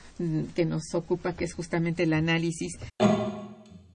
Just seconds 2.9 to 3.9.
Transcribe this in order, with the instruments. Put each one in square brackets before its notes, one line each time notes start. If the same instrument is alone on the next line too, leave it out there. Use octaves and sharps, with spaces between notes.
[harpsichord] A1 D2 G#3 F4 B5 C#6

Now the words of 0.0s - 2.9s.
mm, que nos ocupa, que es justamente el análisis